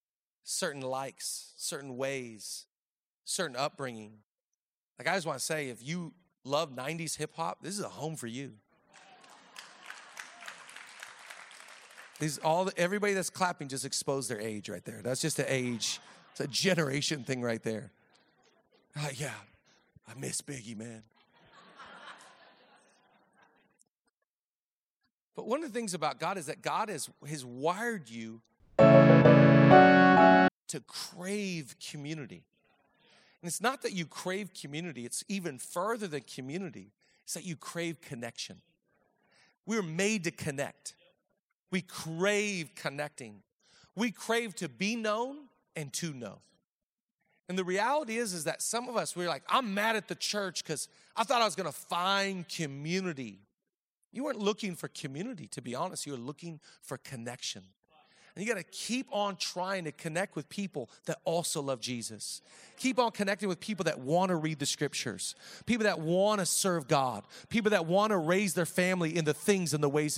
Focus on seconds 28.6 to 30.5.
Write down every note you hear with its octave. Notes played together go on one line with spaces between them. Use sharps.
C#3 E3 A3 C#5 E5
C#5
B4
C#3 E3 A3 B4 D5
F#3 C#4 F#4 D5 F#5
F#3 C#4 F#4 E5 G#5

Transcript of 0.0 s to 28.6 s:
certain likes, certain ways, certain upbringing. Like I just want to say, if you love 90s hip hop, this is a home for you. These all the, everybody that's clapping just exposed their age right there. That's just an age. It's a generation thing right there. Uh, yeah, I miss Biggie, man. but one of the things about God is that God has, has wired you